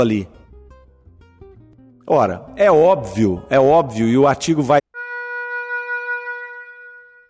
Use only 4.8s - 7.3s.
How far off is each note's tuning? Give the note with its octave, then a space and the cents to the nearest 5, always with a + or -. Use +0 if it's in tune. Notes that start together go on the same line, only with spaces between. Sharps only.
B4 -30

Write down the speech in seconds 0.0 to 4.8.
ali. Ora, é óbvio, é óbvio, e o artigo vai